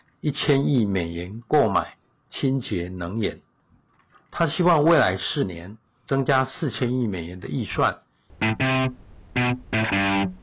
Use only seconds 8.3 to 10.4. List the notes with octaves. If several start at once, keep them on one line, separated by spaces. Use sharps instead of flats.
A2
C3
B2
A2
G2